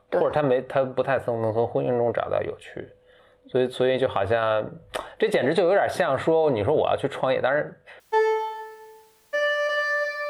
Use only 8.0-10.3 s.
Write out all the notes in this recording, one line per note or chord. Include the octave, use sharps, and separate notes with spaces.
A4
D5
D5
D5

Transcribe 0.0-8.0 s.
或者他没他不太能能从婚姻中找到有趣，所以所以就好像这简直就有点像说你说我要去创业，当然